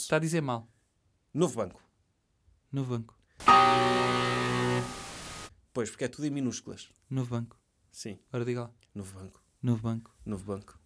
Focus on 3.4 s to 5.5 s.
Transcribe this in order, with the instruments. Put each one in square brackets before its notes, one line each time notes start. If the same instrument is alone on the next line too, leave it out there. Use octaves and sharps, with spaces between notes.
[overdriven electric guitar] B2 F#3 [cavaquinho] G4 A#5 C#6 [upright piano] D#6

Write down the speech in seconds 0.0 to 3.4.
Está a dizer mal. Novo banco. Novo banco.